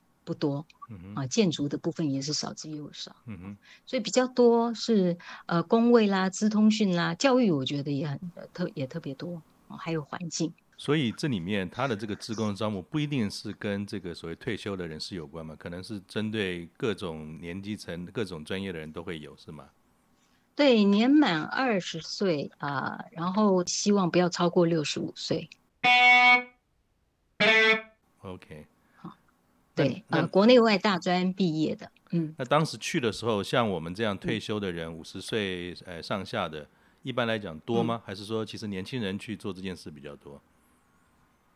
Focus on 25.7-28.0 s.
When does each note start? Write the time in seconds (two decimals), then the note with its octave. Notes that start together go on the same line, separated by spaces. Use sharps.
25.84 B3
27.41 G#3
27.47 A3